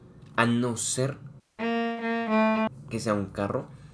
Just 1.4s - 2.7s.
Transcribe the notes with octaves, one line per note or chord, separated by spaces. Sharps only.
A#3
A#3
A3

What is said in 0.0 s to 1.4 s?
A no ser